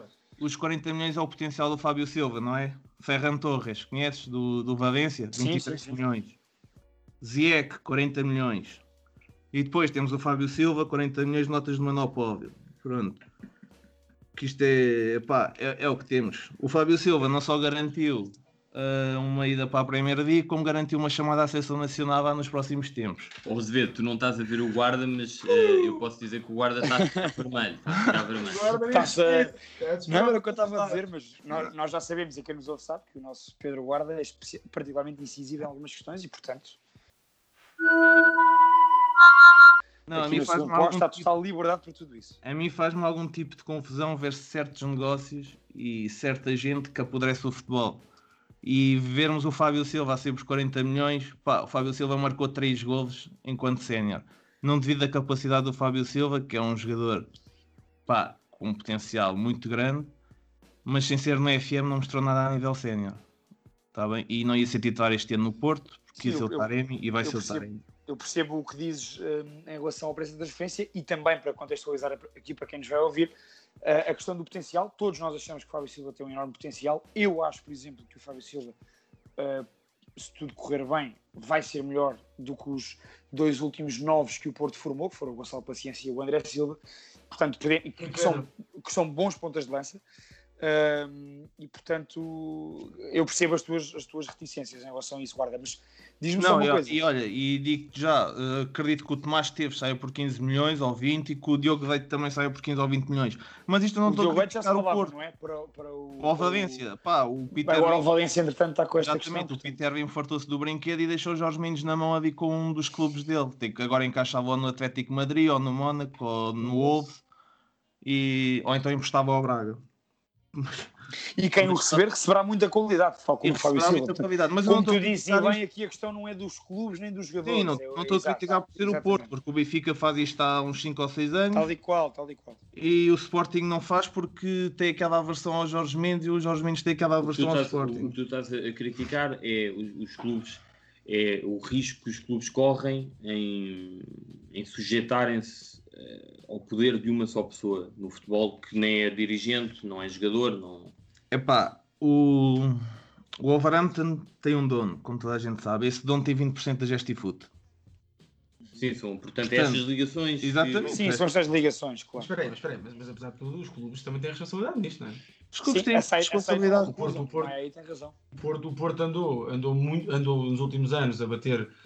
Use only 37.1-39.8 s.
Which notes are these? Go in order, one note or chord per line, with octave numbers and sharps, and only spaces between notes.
E4 F#6
B5
C6 C#6 F6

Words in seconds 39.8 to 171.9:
Não, a mim segundo posto algum está total liberdade para tudo isso. A mim faz-me algum tipo de confusão ver certos negócios e certa gente que apodrece o futebol. E vermos o Fábio Silva a ser por 40 milhões, pá, o Fábio Silva marcou 3 golos enquanto sénior. Não devido à capacidade do Fábio Silva, que é um jogador pá, com um potencial muito grande, mas sem ser no FM não mostrou nada a nível sénior. Tá bem? E não ia ser titular este ano no Porto, porque ia Sim, ser eu- o Taremi e vai ser o. Taremi. Eu percebo o que dizes hum, em relação ao preço da transferência e também para contextualizar aqui para quem nos vai ouvir, uh, a questão do potencial. Todos nós achamos que o Fábio Silva tem um enorme potencial. Eu acho, por exemplo, que o Fábio Silva, uh, se tudo correr bem, vai ser melhor do que os dois últimos novos que o Porto formou, que foram o Gonçalo Paciência e o André Silva. Portanto, que, que são, que são bons pontas de lança. Um, e portanto, eu percebo as tuas, as tuas reticências em relação a isso, guarda. Mas diz-me só uma coisa. e olha, e digo-te já, eh, acredito que o Tomás Teves saia por 15 milhões ou 20 e que o Diogo Leite também saia por 15 ou 20 milhões. Mas isto não o estou Diogo a Leite já se o falava, Porto. não é? Para, para o, a Valência, pá, o Peter Agora o Valência, entretanto, está com esta Exatamente, questão. o Peter Wim fartou-se do brinquedo e deixou o Jorge Mendes na mão ali com um dos clubes dele. Tem que agora encaixava no Atlético Madrid, ou no Mónaco, ou no Wolves, e... ou então emprestava ao Braga. E quem o receber, receberá muita qualidade, tal como o Fábio Silva. muita qualidade, mas como tu disse, e bem, aqui a questão não é dos clubes nem dos jogadores. Sim, não, é- não estou a exato, criticar por ser o. Porto, porque o Benfica faz isto há uns 5 ou 6 anos. Tal e qual, tal e qual. E o Sporting não faz porque tem aquela aversão ao Jorge Mendes e o Jorge Mendes tem aquela aversão ao estás, Sporting. o que tu estás a criticar é os, os clubes, é o risco que os clubes correm em, em sujeitarem-se eh, ao poder de uma só pessoa no futebol que nem é dirigente, não é jogador, não. Epá, o, o Wolverhampton tem um dono, como toda a gente sabe. Esse dono tem 20% da Gestifoot. Sim, são, portanto, Portanto, estas ligações. exatamente. Sim, são estas ligações, Mas claro. espera aí, mas espera aí, mas, mas apesar de tudo, os clubes também têm responsabilidade nisto, não é? Os clubes Sim, têm aceito- responsabilidade. O Porto- o Porto- não é? Aí tem razão. O Porto, o Porto andou, andou, muito, andou nos últimos anos a bater,